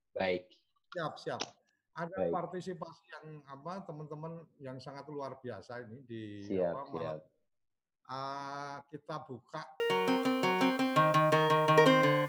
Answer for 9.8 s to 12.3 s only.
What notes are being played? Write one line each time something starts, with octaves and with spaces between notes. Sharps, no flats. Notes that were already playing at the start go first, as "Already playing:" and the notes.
Already playing: A#4
F#3
C4
C4
F#3
C4
C4
D#3
D#3
D#3 A#4
D#3
D#3
A#4
C4 C5
D3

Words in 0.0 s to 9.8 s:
Baik. Siap, siap. Ada Baik. partisipasi yang apa teman-teman yang sangat luar biasa ini di siap, apa, siap. Uh, kita buka